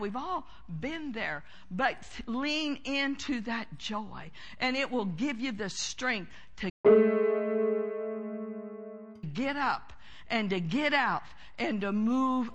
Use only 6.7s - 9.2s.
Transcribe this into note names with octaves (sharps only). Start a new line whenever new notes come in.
G#3 A3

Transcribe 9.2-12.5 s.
get up and to get out and to move